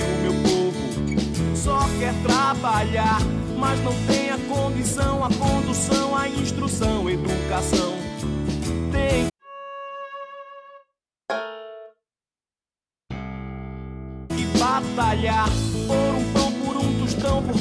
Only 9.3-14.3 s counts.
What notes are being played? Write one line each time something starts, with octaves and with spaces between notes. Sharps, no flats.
C#5
A3 A#4 G#5
C2 A2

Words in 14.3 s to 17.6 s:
que batalhar por um pão por